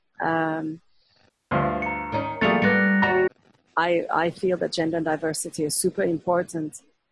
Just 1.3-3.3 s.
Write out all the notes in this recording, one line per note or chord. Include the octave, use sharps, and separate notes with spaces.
D2 G2 F3
A#5 C#7
D#3 C#4 D#4
F3 G3 A3 A#3 G#4 A6 C#7 F7
G3 B3 F#6 A#6 C#7
D#2 G3 F#4 A#5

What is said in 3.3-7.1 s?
I I feel that gender and diversity is super important,